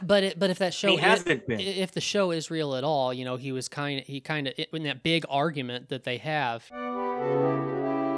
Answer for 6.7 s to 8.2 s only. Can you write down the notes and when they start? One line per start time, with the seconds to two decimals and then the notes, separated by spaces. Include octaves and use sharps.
6.71 B3 D5 F#5
6.94 G4 B4
7.17 C#3 F#4 A4
7.40 E4 G4
7.63 C#3 G4
7.71 F#4
7.78 E4 G4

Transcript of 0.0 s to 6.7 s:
but but it, but if that show he hasn't been. if the show is real at all, you know, he was kind of he kind of in that big argument that they have.